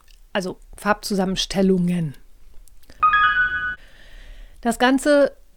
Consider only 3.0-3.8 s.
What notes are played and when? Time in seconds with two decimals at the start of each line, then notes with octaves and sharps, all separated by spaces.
3.03 D#6
3.13 G#6
3.23 F#6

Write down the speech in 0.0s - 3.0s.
Also Farbzusammenstellungen.